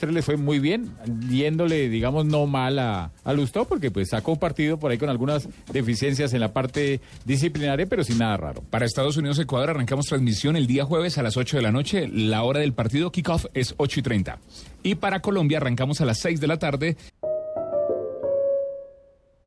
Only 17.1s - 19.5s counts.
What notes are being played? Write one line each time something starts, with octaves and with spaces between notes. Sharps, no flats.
D#5
E5
D5
C5
C#5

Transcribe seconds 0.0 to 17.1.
tres les fue muy bien, yéndole, digamos, no mal a, a Lustó, porque pues sacó un partido por ahí con algunas deficiencias en la parte disciplinaria, pero sin nada raro. Para Estados Unidos-Ecuador arrancamos transmisión el día jueves a las 8 de la noche. La hora del partido kickoff es 8 y 30. Y para Colombia arrancamos a las 6 de la tarde.